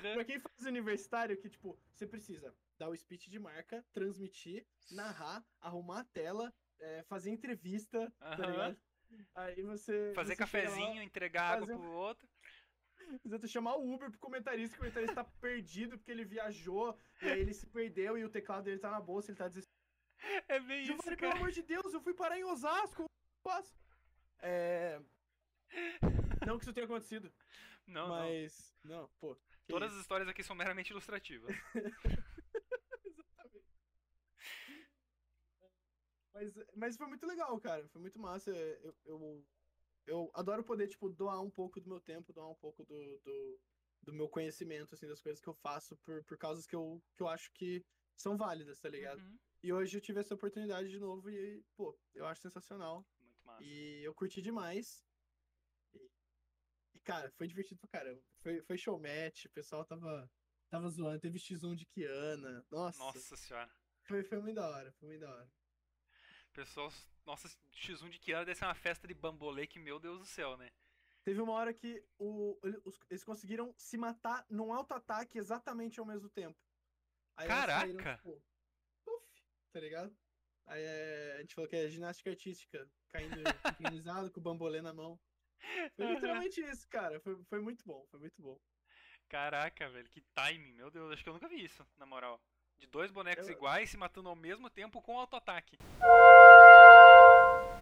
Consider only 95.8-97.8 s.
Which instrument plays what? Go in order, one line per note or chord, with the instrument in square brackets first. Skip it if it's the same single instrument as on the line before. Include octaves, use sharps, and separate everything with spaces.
[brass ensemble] A#4 C5 F5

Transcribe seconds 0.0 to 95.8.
Pra quem faz universitário, que, tipo, você precisa dar o speech de marca, transmitir, narrar, arrumar a tela, é, fazer entrevista, tá Aham. ligado? Aí você. Fazer você chega lá, cafezinho, entregar água fazer um- pro outro. Você chamar o Uber pro comentarista, que o comentarista tá perdido porque ele viajou, e aí ele se perdeu e o teclado dele tá na bolsa, ele tá desesperado. É bem isso, Giovanni, pelo cara. amor de Deus, eu fui parar em Osasco, eu faço. É. Não que isso tenha acontecido, Não, não. mas. Não, pô. que Todas as histórias aqui são meramente ilustrativas. Exatamente. Mas, mas foi muito legal, cara. Foi muito massa. Eu, eu, eu adoro poder, tipo, doar um pouco do meu tempo, doar um pouco do, do, do meu conhecimento, assim, das coisas que eu faço por, por causas que eu, que eu acho que são válidas, tá ligado? Uhum. E hoje eu tive essa oportunidade de novo e, pô, eu acho sensacional. Muito massa. E eu curti demais. E, cara, foi divertido pra caramba. Foi, foi showmatch, o pessoal tava, tava zoando. Teve X1 de Kiana. Nossa, Nossa senhora. Foi, foi muito da hora, foi muito da hora. Pessoal, nossa, X1 de Kiara deve ser uma festa de bambolê que, meu Deus do céu, né? Teve uma hora que o, eles conseguiram se matar num auto-ataque exatamente ao mesmo tempo. Aí elas saíram, Caraca! tipo, puf, tá ligado? Aí é, a gente falou que é ginástica artística, caindo sincronizado com o bambolê na mão. Foi literalmente isso, cara. Foi, foi muito bom, foi muito bom. Caraca, velho, que timing, meu Deus, acho que eu nunca vi isso, na moral. De dois bonecos Eu- iguais se matando ao mesmo tempo com auto-ataque.